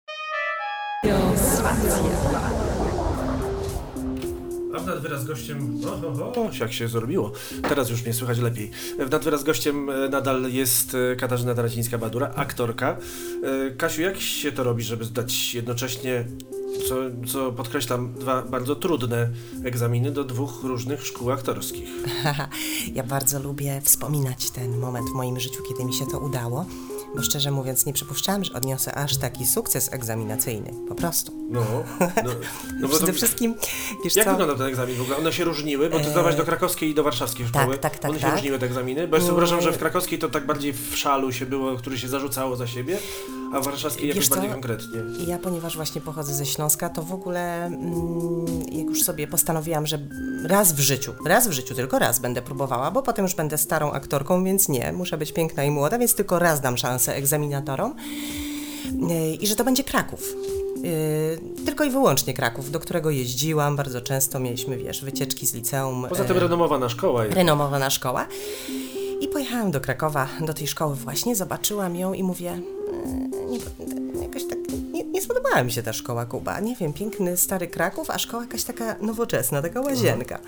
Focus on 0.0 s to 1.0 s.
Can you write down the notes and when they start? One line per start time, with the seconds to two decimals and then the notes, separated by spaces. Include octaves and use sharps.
0.08 D#5
0.33 D5 E5
0.60 G#5